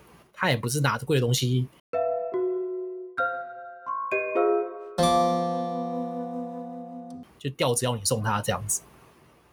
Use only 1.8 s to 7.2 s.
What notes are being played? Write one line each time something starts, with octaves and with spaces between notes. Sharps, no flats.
B4 E5 F5
F#4 G4
C5 F5 F6 G6
C6 C#6
G4 B4 D#5 G6 D#7
F4 G#4 C5 F5 E6
F3 B3 D6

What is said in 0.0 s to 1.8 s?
他也不是拿着贵的东西